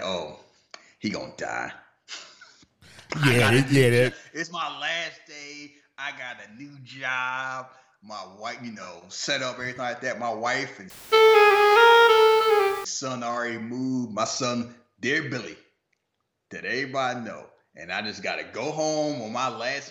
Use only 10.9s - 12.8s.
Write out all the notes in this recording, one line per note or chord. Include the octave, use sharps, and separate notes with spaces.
A4
G#4
G4
G#4
A#4
A4
A4
G#4
G4